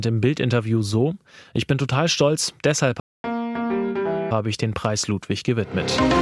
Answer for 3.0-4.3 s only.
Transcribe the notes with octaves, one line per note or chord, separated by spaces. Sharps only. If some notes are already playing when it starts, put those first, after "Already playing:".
A#3
A#3
G3
G3
E3